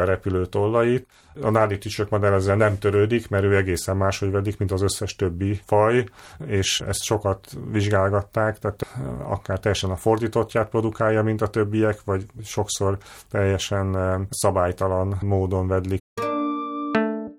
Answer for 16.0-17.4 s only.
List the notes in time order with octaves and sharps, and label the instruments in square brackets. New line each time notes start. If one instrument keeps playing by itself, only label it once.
[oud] A#3 D4 [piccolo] D6
[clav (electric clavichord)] A3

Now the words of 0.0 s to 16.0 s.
repülő tollait. A nádi madár ezzel nem törődik, mert ő egészen máshogy vedik, mint az összes többi faj, és ezt sokat vizsgálgatták, tehát akár teljesen a fordítottját produkálja, mint a többiek, vagy sokszor teljesen eh, szabálytalan módon vedlik